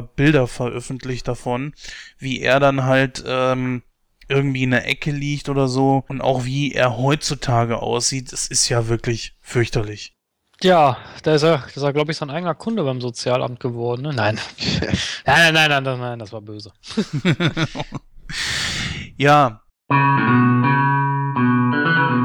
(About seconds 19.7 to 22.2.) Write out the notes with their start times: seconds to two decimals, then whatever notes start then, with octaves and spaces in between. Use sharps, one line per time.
19.91 C#3
20.18 A2
20.27 B2
20.64 C#3
21.36 B2
21.73 D3
21.85 E3
21.97 C#3
22.09 B2